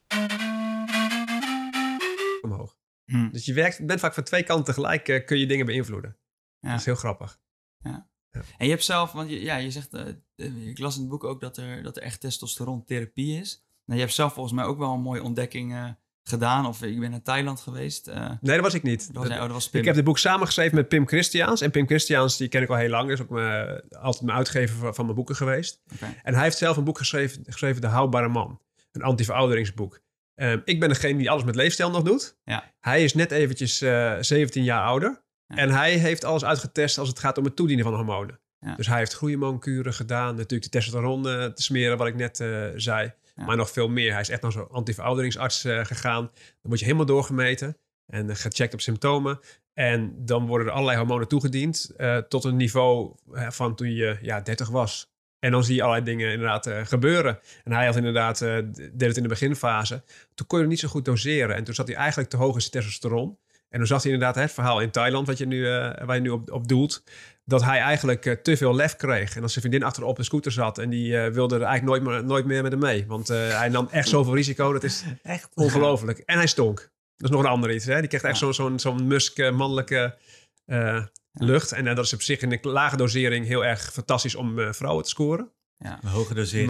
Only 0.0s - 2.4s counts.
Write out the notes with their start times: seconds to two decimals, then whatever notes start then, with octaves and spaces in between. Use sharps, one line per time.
0.11 G#3
0.29 G#3
0.38 A3
0.87 A#3
0.92 A3
1.10 A#3
1.27 A#3
1.41 C#4
1.46 C4
1.73 C4
2.00 F#4
2.17 G4